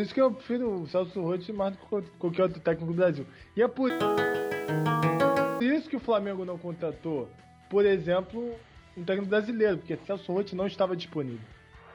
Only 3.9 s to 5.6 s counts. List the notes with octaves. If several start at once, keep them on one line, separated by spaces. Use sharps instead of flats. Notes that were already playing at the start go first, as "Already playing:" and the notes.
Already playing: B3 E4
G#3
B3
B3
E4
D#3
A#3
E3
C#4
C#4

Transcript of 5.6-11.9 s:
isso que o Flamengo não contratou, por exemplo, um técnico brasileiro, porque Celso Roth não estava disponível.